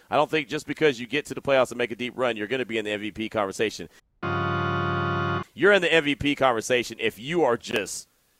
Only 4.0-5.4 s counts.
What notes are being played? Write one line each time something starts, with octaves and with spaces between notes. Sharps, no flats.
G2 C#3 F3 F4 D#5 F#5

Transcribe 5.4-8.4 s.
You're in the MVP conversation if you are just